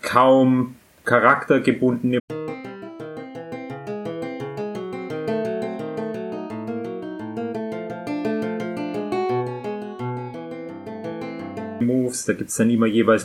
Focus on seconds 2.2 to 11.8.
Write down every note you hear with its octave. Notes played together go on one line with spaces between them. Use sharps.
D#3
C4
G3
E4
D#3
C4
E3
C4
C#3
G#3
E3
C4
C#3
G#3
F#3
C4
D#3
A3
F#3
C4
D#3
A3
F#3
D#4
A2
A#3
F#3
D#4
A2
A#3
A3
F3
F3
D4
A3
F3
F3
D4
G#3
F#4
B2
C#4
G#3
F#4
B2
C#4
E3
C4
G2
A3
E3
C4
G2
A3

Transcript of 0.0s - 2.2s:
kaum charaktergebundene